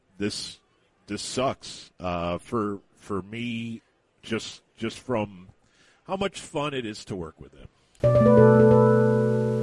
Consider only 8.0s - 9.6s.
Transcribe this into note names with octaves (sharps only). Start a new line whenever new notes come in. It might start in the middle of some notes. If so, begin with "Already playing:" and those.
B2 D5
D5
A3
B4
B2 A4
A3
A4
B2 B4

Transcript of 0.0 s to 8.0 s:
this this sucks uh for for me just just from how much fun it is to work with them.